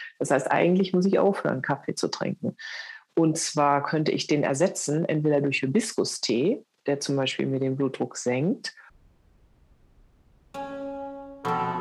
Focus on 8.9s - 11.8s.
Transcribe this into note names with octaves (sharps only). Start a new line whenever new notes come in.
C#4
B2 F3 C4 A4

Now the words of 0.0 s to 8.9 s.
Das heißt, eigentlich muss ich aufhören, Kaffee zu trinken. Und zwar könnte ich den ersetzen, entweder durch Hibiskus-Tee, der zum Beispiel mir den Blutdruck senkt,